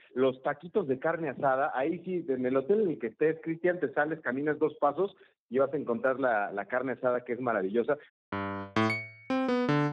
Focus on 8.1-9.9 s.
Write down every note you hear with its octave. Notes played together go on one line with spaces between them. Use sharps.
G2
A2
C#7
C4
B3
D3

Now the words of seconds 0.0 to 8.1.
Los taquitos de carne asada, ahí sí, en el hotel en el que estés, Cristian, te sales, caminas dos pasos y vas a encontrar la, la, carne asada que es maravillosa.